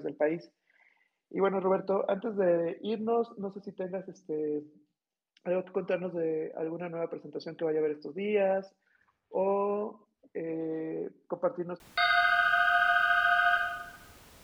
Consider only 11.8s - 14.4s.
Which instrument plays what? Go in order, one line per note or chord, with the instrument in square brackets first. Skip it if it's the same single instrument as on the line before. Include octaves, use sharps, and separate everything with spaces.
[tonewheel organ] F5 D#6 F#6 G6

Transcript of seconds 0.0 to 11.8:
del país. Y bueno, Roberto, antes de irnos, no sé si tengas este, algo que contarnos de alguna nueva presentación que vaya a haber estos días o eh, compartirnos